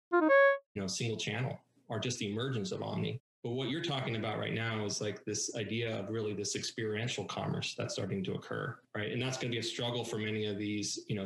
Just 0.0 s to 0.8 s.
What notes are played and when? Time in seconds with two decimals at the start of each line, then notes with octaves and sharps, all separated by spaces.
0.13 F4
0.21 D#4
0.29 C#5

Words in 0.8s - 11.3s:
know single channel or just the emergence of omni. But what you're talking about right now is like this idea of really this experiential commerce that's starting to occur, right? And that's going to be a struggle for many of these, you know.